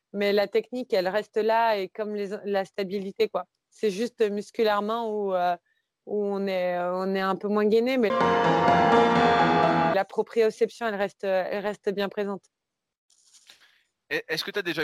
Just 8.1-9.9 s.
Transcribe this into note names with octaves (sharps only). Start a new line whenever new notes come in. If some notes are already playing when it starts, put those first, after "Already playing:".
Already playing: A#3 C5 C6
F2 A#4 A#5
E3 A#4 A#5
F5
F2 G5
G#5
A#3 A#4 A#5
E2
E3 G#4 G#5
E4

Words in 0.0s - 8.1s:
Mais la technique, elle reste là et comme la stabilité quoi. C'est juste musculairement où euh, où on est on est un peu moins gainé, mais